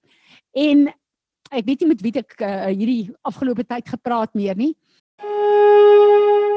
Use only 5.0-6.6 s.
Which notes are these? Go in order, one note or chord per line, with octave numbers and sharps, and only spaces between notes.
G#4